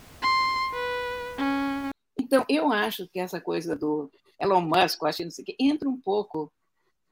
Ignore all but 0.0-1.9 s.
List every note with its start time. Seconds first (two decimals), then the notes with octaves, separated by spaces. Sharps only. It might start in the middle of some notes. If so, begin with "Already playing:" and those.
0.22 C6
0.73 B4
1.38 C#4